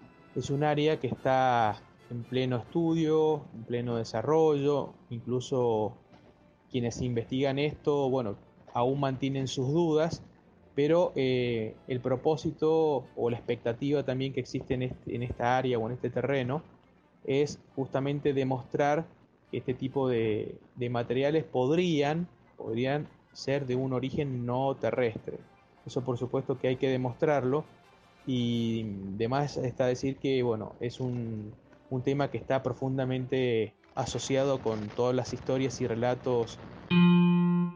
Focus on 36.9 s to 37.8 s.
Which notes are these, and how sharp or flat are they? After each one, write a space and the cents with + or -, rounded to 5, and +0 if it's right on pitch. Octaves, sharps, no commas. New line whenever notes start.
F3 +5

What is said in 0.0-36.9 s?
Es un área que está en pleno estudio, en pleno desarrollo, incluso quienes investigan esto, bueno, aún mantienen sus dudas, pero eh, el propósito o la expectativa también que existe en, este, en esta área o en este terreno es justamente demostrar que este tipo de, de materiales podrían podrían ser de un origen no terrestre. Eso por supuesto que hay que demostrarlo y además está decir que bueno, es un, tema que está profundamente asociado con todas las historias y relatos